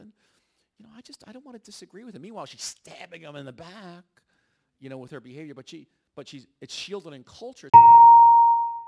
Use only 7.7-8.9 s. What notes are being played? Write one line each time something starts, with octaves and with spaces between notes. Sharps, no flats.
A#5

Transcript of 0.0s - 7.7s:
And, you know, I just, I don't want to disagree with him. Meanwhile, she's stabbing him in the back, you know, with her behavior. But, she, but she's, it's shielded in culture.